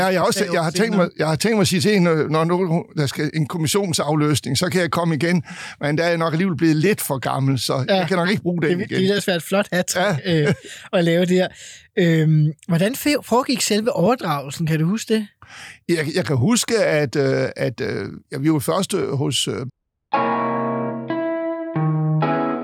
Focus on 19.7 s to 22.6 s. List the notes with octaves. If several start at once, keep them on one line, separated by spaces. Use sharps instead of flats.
C3 A#3 D#4 E4 C#5 G#5
E4
D#3
B3 C#4 E4 G#4 E5 G#5